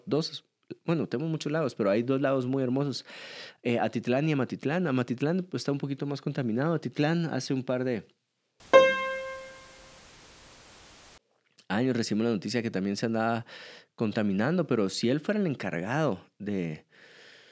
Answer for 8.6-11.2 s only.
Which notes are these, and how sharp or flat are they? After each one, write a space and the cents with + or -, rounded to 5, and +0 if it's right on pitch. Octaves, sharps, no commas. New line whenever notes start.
C5 +15